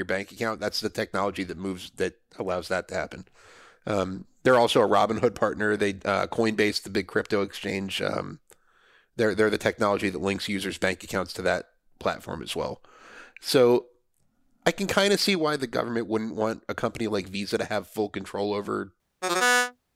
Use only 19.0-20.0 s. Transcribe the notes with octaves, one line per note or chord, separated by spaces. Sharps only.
F#3
F3
F#3
B3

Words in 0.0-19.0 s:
your bank account, that's the technology that moves that allows that to happen. Um, they're also a Robinhood partner. They uh, Coinbase, the big crypto exchange. Um, they're they're the technology that links users' bank accounts to that platform as well. So I can kind of see why the government wouldn't want a company like Visa to have full control over